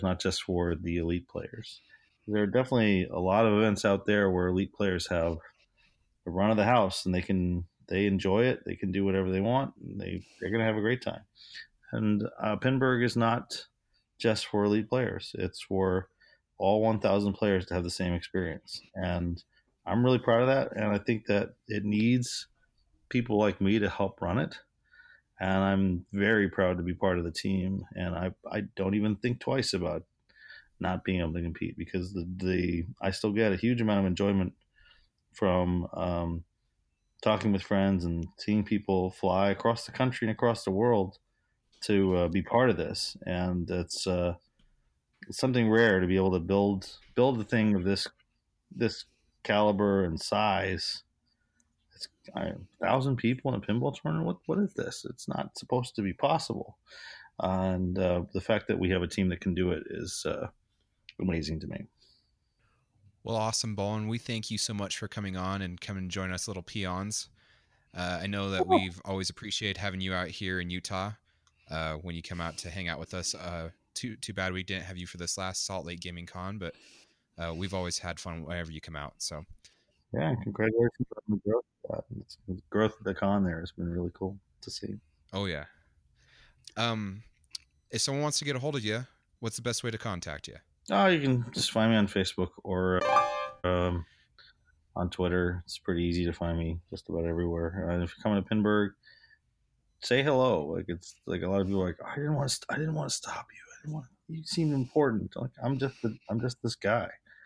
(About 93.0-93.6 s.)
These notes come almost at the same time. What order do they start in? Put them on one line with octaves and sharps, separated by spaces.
D5 C5 G5 G#5 D6